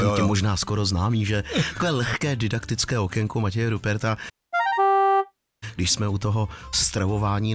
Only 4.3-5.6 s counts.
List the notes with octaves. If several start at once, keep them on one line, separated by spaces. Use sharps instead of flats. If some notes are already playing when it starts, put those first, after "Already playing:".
F5
A#5
G5
A#5
G4